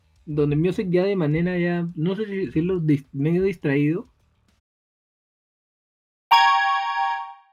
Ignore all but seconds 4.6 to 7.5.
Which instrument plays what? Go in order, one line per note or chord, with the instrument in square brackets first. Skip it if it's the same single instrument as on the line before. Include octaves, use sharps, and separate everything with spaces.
[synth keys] G5 A#5 C#6 G#6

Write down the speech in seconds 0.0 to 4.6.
donde Music ya de manera ya, no sé si decirlo, medio distraído,